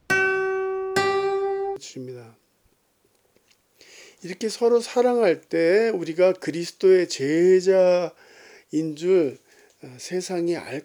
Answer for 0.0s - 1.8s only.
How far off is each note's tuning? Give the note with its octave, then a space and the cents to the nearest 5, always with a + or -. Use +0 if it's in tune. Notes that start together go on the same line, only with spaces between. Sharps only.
G4 -45
G4 +0